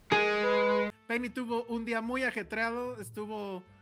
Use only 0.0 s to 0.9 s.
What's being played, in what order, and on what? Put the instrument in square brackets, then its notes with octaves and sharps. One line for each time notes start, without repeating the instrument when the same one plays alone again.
[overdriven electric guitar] G#3 [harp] G#4
[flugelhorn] B4